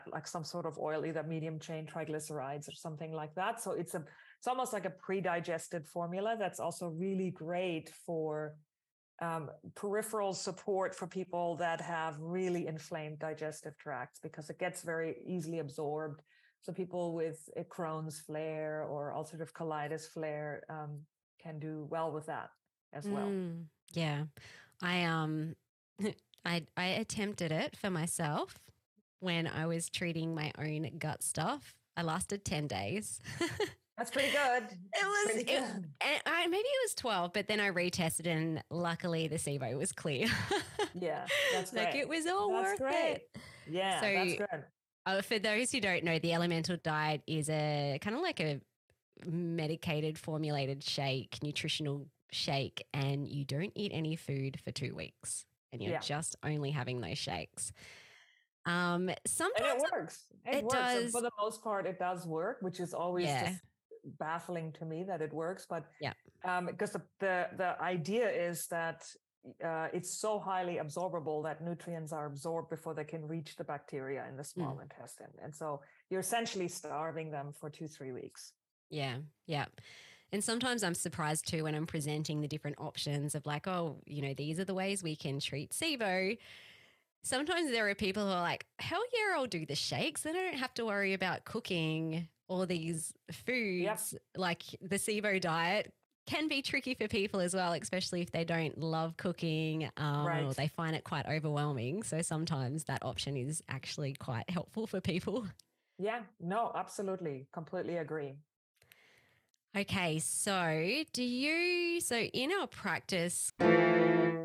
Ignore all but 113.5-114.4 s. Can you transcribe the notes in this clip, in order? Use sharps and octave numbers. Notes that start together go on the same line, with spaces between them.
E3 F3 A3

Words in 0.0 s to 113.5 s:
like some sort of oil, either medium chain triglycerides or something like that. So it's a it's almost like a pre-digested formula that's also really great for um, peripheral support for people that have really inflamed digestive tracts because it gets very easily absorbed. So people with a Crohn's flare or ulcerative colitis flare um, can do well with that as well. Mm, yeah, I um. I I attempted it for myself when I was treating my own gut stuff. I lasted 10 days. That's pretty good. It was, it, good. and I, maybe it was 12, but then I retested and luckily the SIBO was clear. Yeah, that's like great. it was all That's worth great. it. Yeah, So- that's good. Uh, for those who don't know, the elemental diet is a kind of like a medicated, formulated shake, nutritional shake, and you don't eat any food for two weeks, and you're Yeah. just only having those shakes. Um, And sometimes it works. It, it works. And does. for the most part, it does work, which is always Yeah. Baffling to me that it works. But Yeah. um, because the, the the idea is that uh, it's so highly absorbable that nutrients are absorbed before they can reach the bacteria in the small Mm. intestine, and so you're essentially starving them for two three weeks. Yeah, yeah. And sometimes I'm surprised too when I'm presenting the different options of like, oh, you know, these are the ways we can treat SIBO. Sometimes there are people who are like, hell yeah, I'll do the shakes. Then I don't have to worry about cooking all these foods. Like the SIBO diet can be tricky for people as well, especially if they don't love cooking um, or they find it quite overwhelming. So sometimes that option is actually quite helpful for people. Yeah, no, absolutely, completely agree. Okay, so do you, so in our practice,